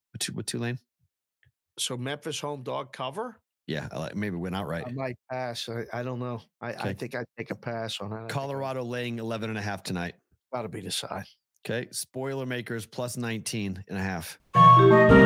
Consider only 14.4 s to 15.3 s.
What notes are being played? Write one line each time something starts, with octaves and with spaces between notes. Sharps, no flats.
B2 D#3 F3 C#6
E4 G4
A3 D#5
C2 C3 G3 A#4